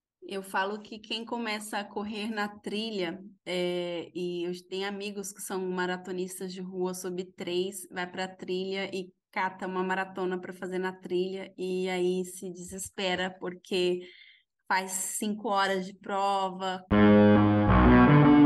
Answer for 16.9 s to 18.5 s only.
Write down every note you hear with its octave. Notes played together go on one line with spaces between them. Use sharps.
G#2
G#2
B1
B2
D3
D3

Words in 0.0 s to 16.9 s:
Eu falo que quem começa a correr na trilha, é, e eu tenho amigos que são maratonistas de rua sob três, vai para a trilha e cata uma maratona para fazer na trilha, e aí se desespera porque faz cinco horas de prova.